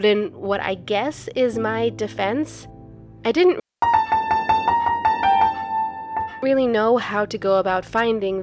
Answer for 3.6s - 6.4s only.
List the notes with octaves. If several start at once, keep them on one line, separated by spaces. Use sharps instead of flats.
A#5
A5
A5
A5
A5
A#5
A#5
A5
G5
A5
A5